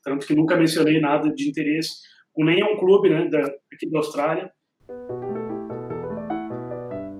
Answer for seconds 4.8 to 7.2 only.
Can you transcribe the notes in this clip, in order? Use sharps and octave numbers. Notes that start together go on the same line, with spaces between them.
B3
B2 F#4
G4
A3
A4
E4 G4
B2 A4
E2 A4
B4
A3
D5
E4 F#5
B2
B3 D5
G2 E5